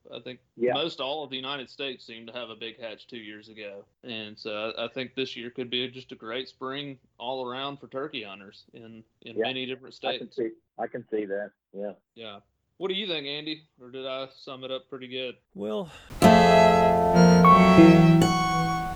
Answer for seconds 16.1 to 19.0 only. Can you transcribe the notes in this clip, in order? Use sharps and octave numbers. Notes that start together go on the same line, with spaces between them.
F2 A3 G#4 E5
F3 A#3 F6
F#3 E5 G5 C#6
E3
F#5 C#6